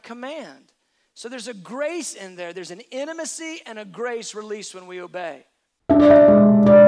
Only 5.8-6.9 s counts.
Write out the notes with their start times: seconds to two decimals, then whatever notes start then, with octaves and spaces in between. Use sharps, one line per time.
5.89 D4 E5
6.00 D5
6.10 E5
6.28 G#3
6.66 D5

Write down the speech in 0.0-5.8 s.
command. So there's a grace in there. There's an intimacy and a grace released when we obey.